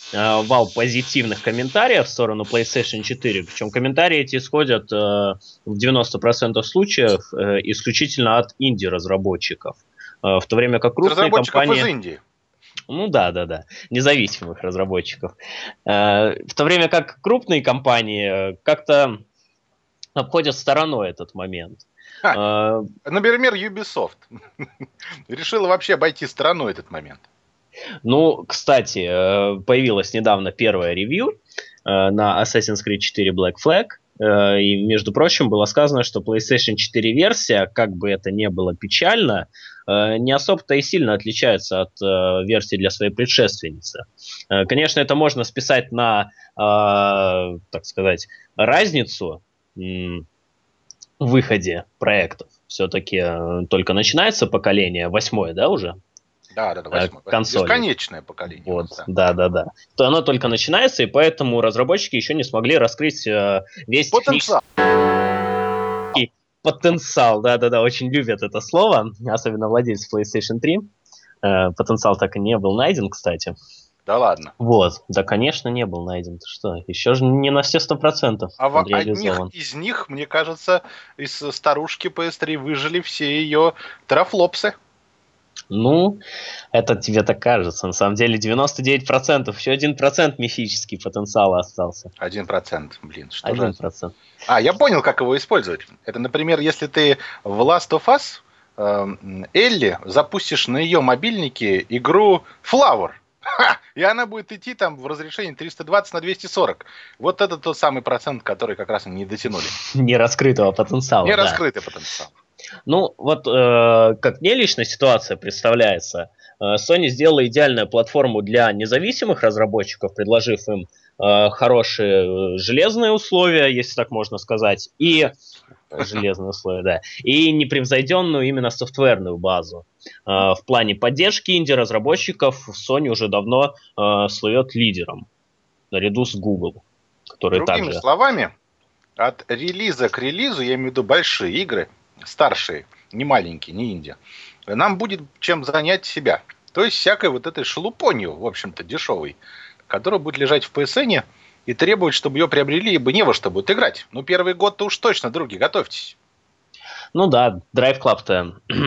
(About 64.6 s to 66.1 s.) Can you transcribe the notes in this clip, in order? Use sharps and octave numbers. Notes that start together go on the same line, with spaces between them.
G2 F#3 A4 B4 F#5 G#6